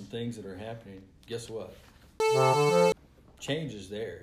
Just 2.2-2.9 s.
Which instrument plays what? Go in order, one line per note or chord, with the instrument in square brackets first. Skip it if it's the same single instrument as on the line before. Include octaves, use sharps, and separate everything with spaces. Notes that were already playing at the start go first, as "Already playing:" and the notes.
Already playing: [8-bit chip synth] A4
[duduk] C3
D3
F3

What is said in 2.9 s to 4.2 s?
Change is there.